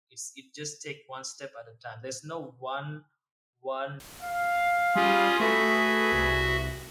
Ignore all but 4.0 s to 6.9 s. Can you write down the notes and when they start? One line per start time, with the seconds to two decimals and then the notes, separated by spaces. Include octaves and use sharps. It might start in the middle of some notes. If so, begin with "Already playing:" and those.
4.21 F5
4.96 G3 C#4 F4 G#4
5.40 A3 F#4 G#4 B4 E5
6.12 C2